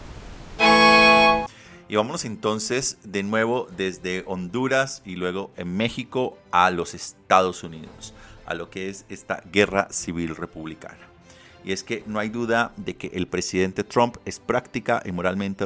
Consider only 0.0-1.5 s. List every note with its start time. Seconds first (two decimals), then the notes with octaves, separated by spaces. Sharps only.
0.60 E3 A3 G#5 C#6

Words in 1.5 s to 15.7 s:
Y vámonos entonces de nuevo desde Honduras y luego en México a los Estados Unidos, a lo que es esta guerra civil republicana. Y es que no hay duda de que el presidente Trump es práctica y moralmente